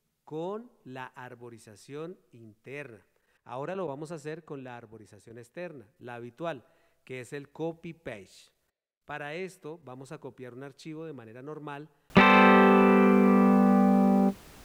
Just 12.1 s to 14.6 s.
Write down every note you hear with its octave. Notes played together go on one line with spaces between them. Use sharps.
G3 B3 G4 A4 C5